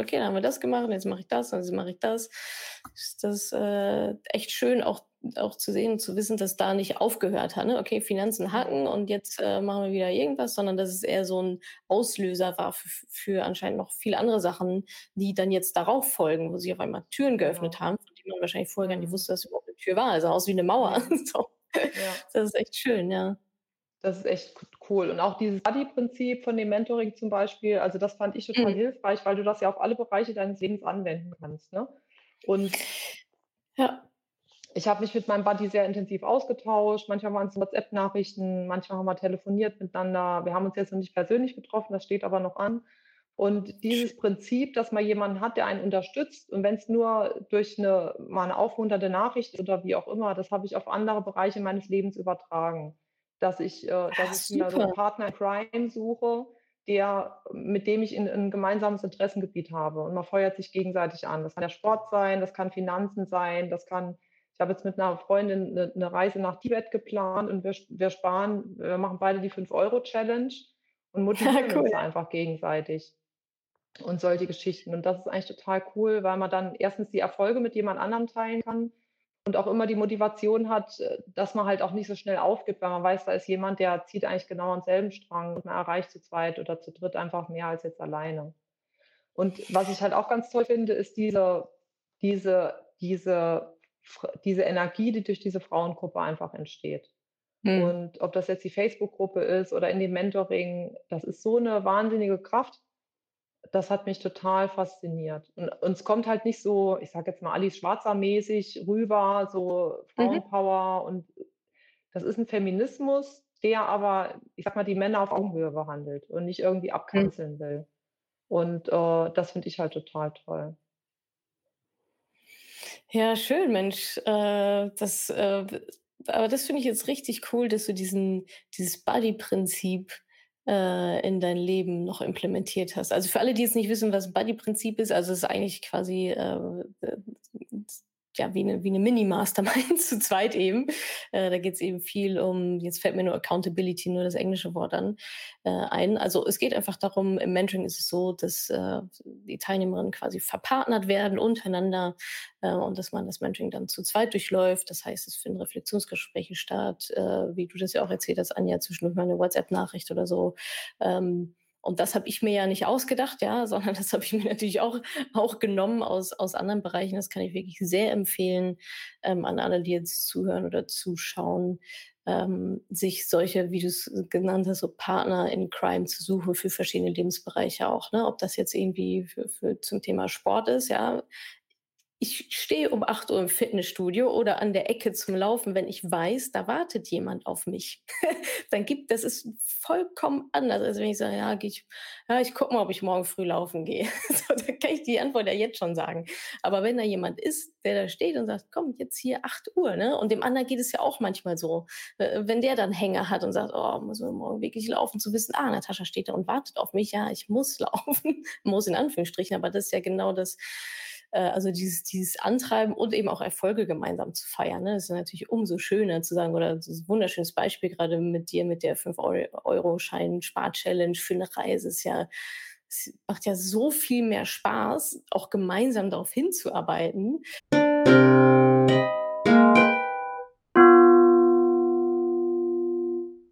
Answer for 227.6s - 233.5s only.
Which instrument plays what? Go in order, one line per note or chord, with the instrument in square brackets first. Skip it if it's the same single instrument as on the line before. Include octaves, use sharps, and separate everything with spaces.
[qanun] D4
C3 C4 A#4
D#5 B5
G#3 A#3
B4 G5
[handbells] B3 F4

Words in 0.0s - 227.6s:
Okay, dann haben wir das gemacht, jetzt mache ich das, jetzt mache ich das. Das ist äh, echt schön, auch auch zu sehen und zu wissen, dass da nicht aufgehört hat. Ne? Okay, Finanzen hacken und jetzt äh, machen wir wieder irgendwas, sondern dass es eher so ein Auslöser war für, für anscheinend noch viele andere Sachen, die dann jetzt darauf folgen, wo sich auf einmal Türen geöffnet ja. haben, von denen man wahrscheinlich vorher gar nicht wusste, dass überhaupt eine Tür war. Also aus wie eine Mauer. so. ja. Das ist echt schön, ja. Das ist echt cool. Und auch dieses Buddy-Prinzip von dem Mentoring zum Beispiel, also das fand ich total mhm. hilfreich, weil du das ja auf alle Bereiche deines Lebens anwenden kannst. Ne? Und ja ich habe mich mit meinem Buddy sehr intensiv ausgetauscht. Manchmal waren es WhatsApp-Nachrichten, manchmal haben wir telefoniert miteinander. Wir haben uns jetzt noch nicht persönlich getroffen, das steht aber noch an. Und dieses Prinzip, dass man jemanden hat, der einen unterstützt, und wenn es nur durch eine, mal eine aufmunternde Nachricht oder wie auch immer, das habe ich auf andere Bereiche meines Lebens übertragen. Dass ich, äh, dass Ach, ich mir so einen Partner in Crime suche, der, mit dem ich in, ein gemeinsames Interessengebiet habe. Und man feuert sich gegenseitig an. Das kann der Sport sein, das kann Finanzen sein, das kann ich habe jetzt mit einer Freundin eine, eine Reise nach Tibet geplant und wir, wir sparen, wir machen beide die 5-Euro-Challenge und motivieren cool. uns einfach gegenseitig. Und solche Geschichten. Und das ist eigentlich total cool, weil man dann erstens die Erfolge mit jemand anderem teilen kann und auch immer die Motivation hat, dass man halt auch nicht so schnell aufgibt, weil man weiß, da ist jemand, der zieht eigentlich genau am selben Strang und man erreicht zu zweit oder zu dritt einfach mehr als jetzt alleine. Und was ich halt auch ganz toll finde, ist diese, diese, diese diese Energie, die durch diese Frauengruppe einfach entsteht. Mhm. Und ob das jetzt die Facebook-Gruppe ist oder in dem Mentoring, das ist so eine wahnsinnige Kraft. Das hat mich total fasziniert. Und, es kommt halt nicht so, ich sage jetzt mal Alice Schwarzer-mäßig rüber, so Frauenpower. Mhm. Und das ist ein Feminismus, der aber, ich sag mal, die Männer auf Augenhöhe behandelt und nicht irgendwie abkanzeln mhm. will. Und äh, das finde ich halt total toll. Ja, schön, Mensch. Äh, das, äh, aber das finde ich jetzt richtig cool, dass du diesen, dieses Buddy-Prinzip äh, in dein Leben noch implementiert hast. Also für alle, die jetzt nicht wissen, was Buddy-Prinzip ist, also es ist eigentlich quasi äh, ja, wie eine, wie eine Mini-Mastermind zu zweit eben. Äh, da geht es eben viel um, jetzt fällt mir nur Accountability, nur das englische Wort an, äh, ein. Also es geht einfach darum, im Mentoring ist es so, dass äh, die Teilnehmerinnen quasi verpartnert werden untereinander äh, und dass man das Mentoring dann zu zweit durchläuft. Das heißt, es finden Reflexionsgespräche statt, äh, wie du das ja auch erzählt hast, Anja, zwischendurch mal eine WhatsApp-Nachricht oder so. Ähm, und das habe ich mir ja nicht ausgedacht, ja, sondern das habe ich mir natürlich auch, auch genommen aus, aus anderen Bereichen. Das kann ich wirklich sehr empfehlen ähm, an alle, die jetzt zuhören oder zuschauen, ähm, sich solche, wie du es genannt hast, so Partner in Crime zu suchen für verschiedene Lebensbereiche auch. Ne? Ob das jetzt irgendwie für, für zum Thema Sport ist, ja, ich stehe um 8 Uhr im Fitnessstudio oder an der Ecke zum Laufen, wenn ich weiß, da wartet jemand auf mich. dann gibt das ist vollkommen anders, als wenn ich sage, ja, ich, ja, ich gucke mal, ob ich morgen früh laufen gehe. so, da kann ich die Antwort ja jetzt schon sagen. Aber wenn da jemand ist, der da steht und sagt, komm, jetzt hier 8 Uhr, ne? Und dem anderen geht es ja auch manchmal so. Äh, wenn der dann Hänger hat und sagt, oh, muss man morgen wirklich laufen, zu wissen, ah, Natascha steht da und wartet auf mich, ja, ich muss laufen. muss in Anführungsstrichen, aber das ist ja genau das, äh, also dieses, dieses Antreiben und eben auch Erfolge gemeinsam zu feiern. Ne? Das ist natürlich umso schöner zu sagen, oder das ist ein wunderschönes Beispiel gerade mit dir, mit der 5-Euro-Schein-Spar-Challenge für eine Reise. Ist ja, es macht ja so viel mehr Spaß, auch gemeinsam darauf hinzuarbeiten,